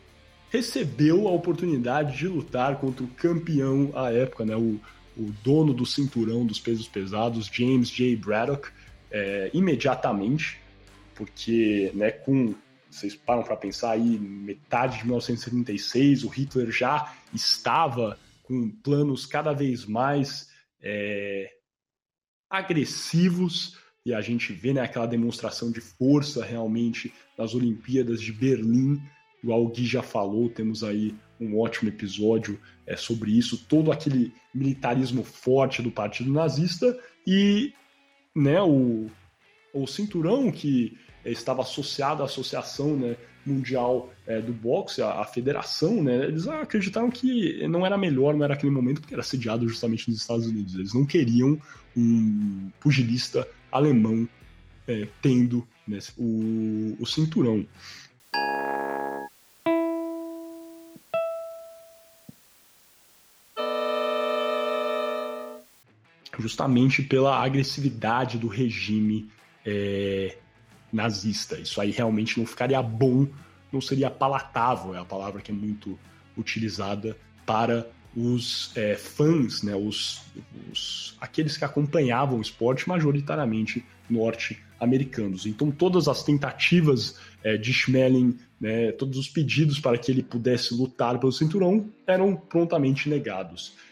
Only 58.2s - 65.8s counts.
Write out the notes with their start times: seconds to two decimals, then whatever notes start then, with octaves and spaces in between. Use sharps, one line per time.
58.34 C#2 G#5 A#5 G#6
59.66 E4
61.14 E5
63.57 B3 A4 D5 D#5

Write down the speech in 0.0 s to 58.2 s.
recebeu a oportunidade de lutar contra o campeão à época, né, o, o dono do cinturão dos pesos pesados, James J. Braddock, é, imediatamente, porque né, com vocês param para pensar aí, metade de 1976, o Hitler já estava com planos cada vez mais é, agressivos, e a gente vê né, aquela demonstração de força realmente nas Olimpíadas de Berlim, igual o Gui já falou, temos aí um ótimo episódio é, sobre isso, todo aquele militarismo forte do partido nazista e né, o, o cinturão que estava associado à associação né, mundial é, do boxe, a, federação, né, eles acreditaram que não era melhor, não era aquele momento, porque era sediado justamente nos Estados Unidos. Eles não queriam um pugilista alemão é, tendo né, o, o cinturão,